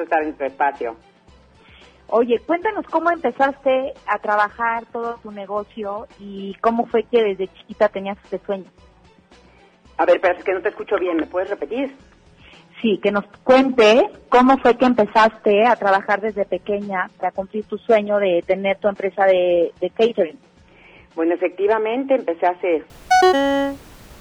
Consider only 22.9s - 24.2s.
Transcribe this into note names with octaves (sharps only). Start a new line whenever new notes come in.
F#5
F#4
C#4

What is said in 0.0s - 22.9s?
estar en tu espacio. Oye, cuéntanos cómo empezaste a trabajar todo tu negocio y cómo fue que desde chiquita tenías este sueño. A ver, pero es que no te escucho bien, ¿me puedes repetir? Sí, que nos cuente cómo fue que empezaste a trabajar desde pequeña para cumplir tu sueño de tener tu empresa de, catering. Bueno, efectivamente empecé hace